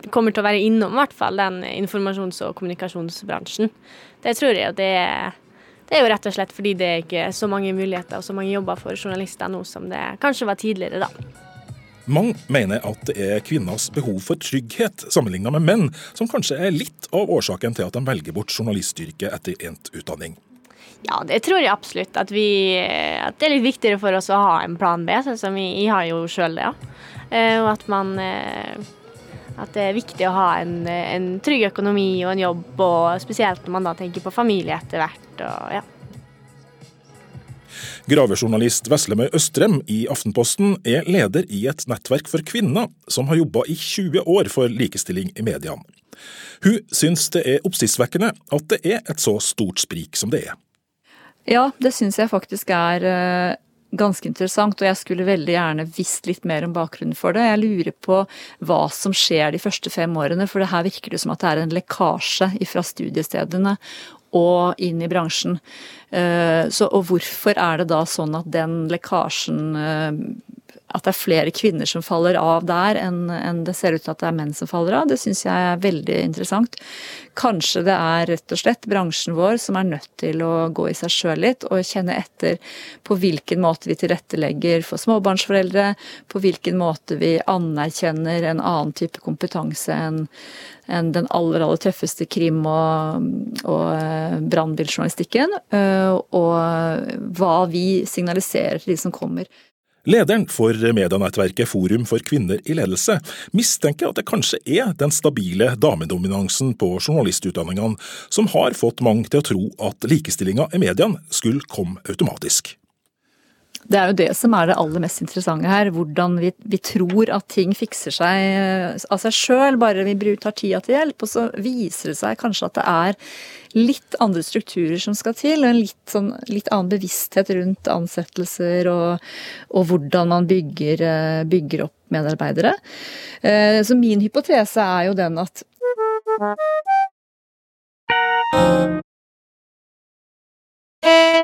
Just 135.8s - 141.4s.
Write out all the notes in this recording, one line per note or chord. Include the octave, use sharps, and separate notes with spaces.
B4
A4
A4
G#3
D#5
G5
A#4 F#5 A#5
D2 E3 F3 C4 C#4 D#4
E4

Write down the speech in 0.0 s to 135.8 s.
kommer til å være innom hvert fall den informasjons- og kommunikasjonsbransjen. Det tror jeg. Det er, det er jo rett og slett fordi det er ikke så mange muligheter og så mange jobber for journalister nå som det kanskje var tidligere, da. Mange mener at det er kvinners behov for trygghet sammenlignet med menn som kanskje er litt av årsaken til at de velger bort journalistyrket etter endt utdanning. Ja, det tror jeg absolutt. At, vi, at, det er litt viktigere for oss å ha en plan B, sånn som vi har jo sjøl det. Ja. Eh, og at man eh, At det er viktig å ha en, en, trygg økonomi og en jobb, og spesielt når man da tenker på familie etter hvert. og ja. Gravejournalist Veslemøy Østrem i Aftenposten er leder i et nettverk for kvinner som har jobba i 20 år for likestilling i mediene. Hun syns det er oppsiktsvekkende at det er et så stort sprik som det er. Ja, det syns jeg faktisk er eh, ganske interessant, og jeg skulle veldig gjerne visst litt mer om bakgrunnen for det. Jeg lurer på hva som skjer de første fem årene, for det her virker det som at det er en lekkasje fra studiestedene og inn i bransjen. Eh, så, og hvorfor er det da sånn at den lekkasjen eh, at det er flere kvinner som faller av der, enn, det ser ut til at det er menn som faller av. Det syns jeg er veldig interessant. Kanskje det er rett og slett bransjen vår som er nødt til å gå i seg sjøl litt og kjenne etter på hvilken måte vi tilrettelegger for småbarnsforeldre, på hvilken måte vi anerkjenner en annen type kompetanse enn enn den aller, aller tøffeste krim- og, og eh, brannbiljournalistikken. Eh, og hva vi signaliserer til de som kommer. Lederen for medienettverket Forum for kvinner i ledelse mistenker at det kanskje er den stabile damedominansen på journalistutdanningene som har fått mange til å tro at likestillinga i mediene skulle komme automatisk. Det er jo det som er det aller mest interessante her. Hvordan vi, vi tror at ting fikser seg eh, av seg sjøl, bare vi tar tida til hjelp. Og så viser det seg kanskje at det er litt andre strukturer som skal til, og en litt, sånn, litt annen bevissthet rundt ansettelser og, og hvordan man bygger, eh, bygger opp medarbeidere. Eh, så min hypotese er jo den at